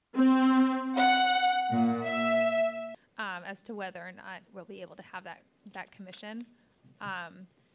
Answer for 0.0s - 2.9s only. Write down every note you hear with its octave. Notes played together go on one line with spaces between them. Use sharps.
C4
F#5
A#2
E5